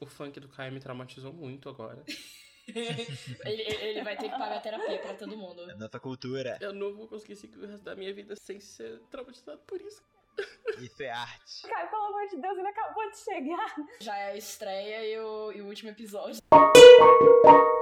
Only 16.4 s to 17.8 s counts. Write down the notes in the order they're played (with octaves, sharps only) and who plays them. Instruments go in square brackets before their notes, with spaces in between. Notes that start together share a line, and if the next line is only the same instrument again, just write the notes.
[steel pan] D#5 A#5 C#6
[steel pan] A#4 [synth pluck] B4
[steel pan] D#5 A#5 C#6
A#4
D#5 A#5 C#6